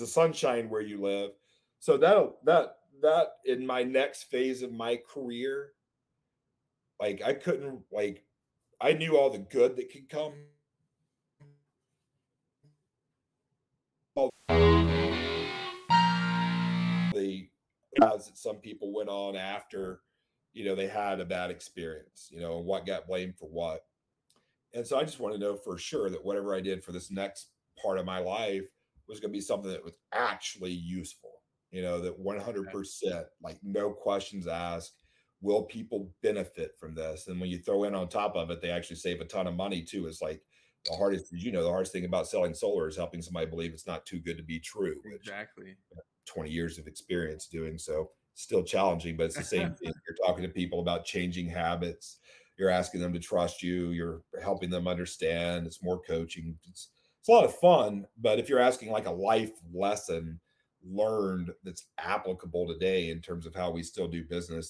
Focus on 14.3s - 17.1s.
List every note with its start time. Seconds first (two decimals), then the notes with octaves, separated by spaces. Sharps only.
14.49 E2 G#3
14.87 F#2
15.11 F#4 F5
15.90 F3 A#3 A#5 F6 G6